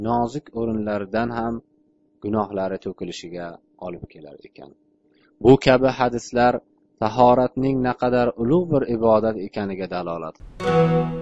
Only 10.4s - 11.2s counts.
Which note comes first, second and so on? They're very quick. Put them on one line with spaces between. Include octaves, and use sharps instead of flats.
F#3 B3 E3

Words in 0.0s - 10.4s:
nozik o'rinlaridan ham gunohlari to'kilishiga olib kelar ekan. Bu kabi hadislar tahoratning naqadar ulug' bir ibodat ekaniga dalolat